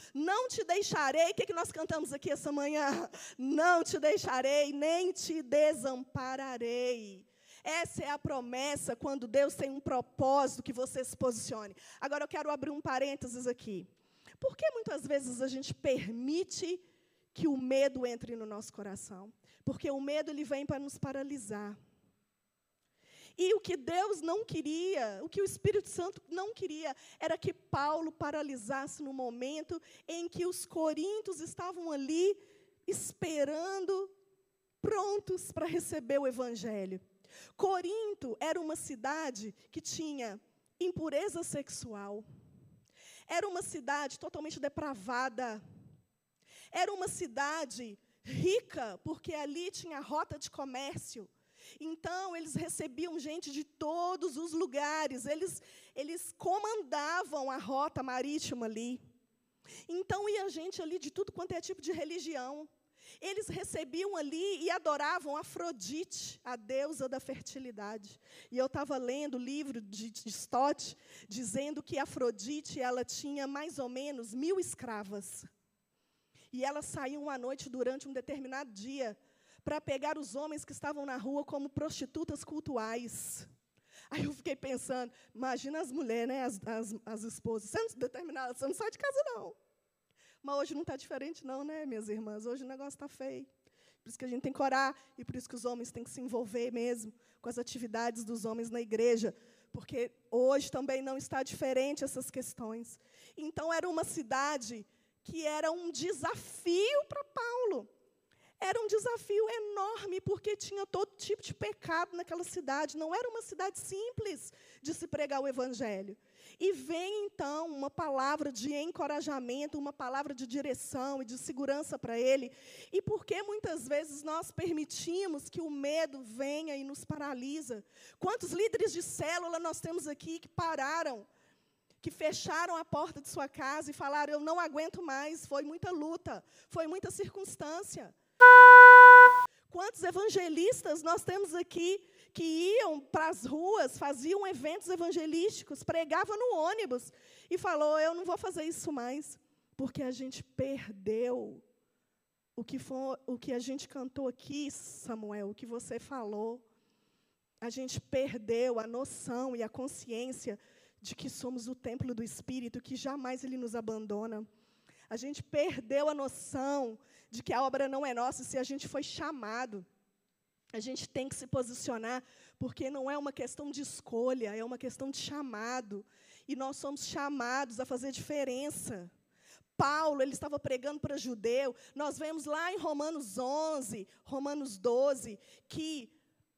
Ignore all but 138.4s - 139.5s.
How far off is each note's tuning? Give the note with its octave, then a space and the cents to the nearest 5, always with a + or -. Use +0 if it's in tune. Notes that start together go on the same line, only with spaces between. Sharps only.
B4 +5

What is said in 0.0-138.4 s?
Não te deixarei. O que, é que nós cantamos aqui essa manhã? Não te deixarei, nem te desampararei. Essa é a promessa quando Deus tem um propósito que você se posicione. Agora eu quero abrir um parênteses aqui. Por que muitas vezes a gente permite que o medo entre no nosso coração? Porque o medo ele vem para nos paralisar. E o que Deus não queria, o que o Espírito Santo não queria, era que Paulo paralisasse no momento em que os coríntios estavam ali esperando, prontos para receber o Evangelho. Corinto era uma cidade que tinha impureza sexual, era uma cidade totalmente depravada, era uma cidade rica, porque ali tinha rota de comércio. Então, eles recebiam gente de todos os lugares, eles, eles comandavam a rota marítima ali. Então, ia gente ali de tudo quanto é tipo de religião. Eles recebiam ali e adoravam Afrodite, a deusa da fertilidade. E eu estava lendo o livro de, de Stott, dizendo que Afrodite ela tinha mais ou menos mil escravas. E elas saíam à noite durante um determinado dia para pegar os homens que estavam na rua como prostitutas cultuais. Aí eu fiquei pensando, imagina as mulheres, né, as, as, as esposas, sendo determinadas, você não sai de casa, não. Mas hoje não está diferente, não, né, minhas irmãs? Hoje o negócio está feio. Por isso que a gente tem que orar e por isso que os homens têm que se envolver mesmo com as atividades dos homens na igreja, porque hoje também não está diferente essas questões. Então era uma cidade que era um desafio para Paulo. Era um desafio enorme, porque tinha todo tipo de pecado naquela cidade. Não era uma cidade simples de se pregar o evangelho. E vem então uma palavra de encorajamento, uma palavra de direção e de segurança para ele. E porque muitas vezes nós permitimos que o medo venha e nos paralisa? Quantos líderes de célula nós temos aqui que pararam que fecharam a porta de sua casa e falaram: Eu não aguento mais. Foi muita luta, foi muita circunstância.